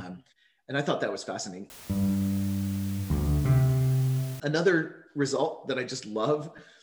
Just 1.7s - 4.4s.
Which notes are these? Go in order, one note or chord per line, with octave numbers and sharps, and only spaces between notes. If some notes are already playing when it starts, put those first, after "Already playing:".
G2
D2
C3